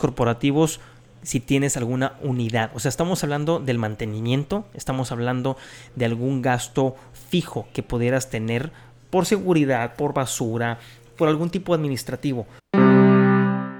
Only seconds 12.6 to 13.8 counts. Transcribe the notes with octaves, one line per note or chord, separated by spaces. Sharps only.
C3 G3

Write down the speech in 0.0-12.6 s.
corporativos si tienes alguna unidad. O sea, estamos hablando del mantenimiento, estamos hablando de algún gasto fijo que pudieras tener por seguridad, por basura, por algún tipo administrativo.